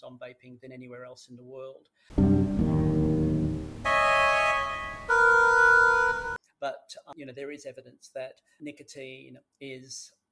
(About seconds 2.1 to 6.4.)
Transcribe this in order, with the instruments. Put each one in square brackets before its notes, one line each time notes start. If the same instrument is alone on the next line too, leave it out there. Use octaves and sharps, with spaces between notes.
[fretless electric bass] F#2 C3 G3 D4
D1 D#2 D#3
[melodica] C#5 D#5 E5 G#5
A#4 B4